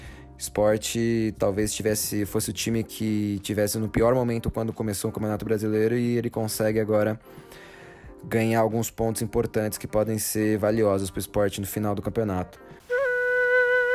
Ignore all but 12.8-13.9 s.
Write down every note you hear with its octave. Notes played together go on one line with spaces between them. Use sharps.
B4
C#5
B4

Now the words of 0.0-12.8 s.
Esporte talvez tivesse fosse o time que tivesse no pior momento quando começou o Campeonato Brasileiro e ele consegue agora ganhar alguns pontos importantes que podem ser valiosos para o esporte no final do campeonato.